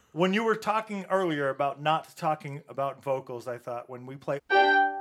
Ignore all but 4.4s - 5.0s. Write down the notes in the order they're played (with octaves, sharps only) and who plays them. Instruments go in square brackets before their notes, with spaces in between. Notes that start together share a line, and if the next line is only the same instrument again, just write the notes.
[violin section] D4 G4 G5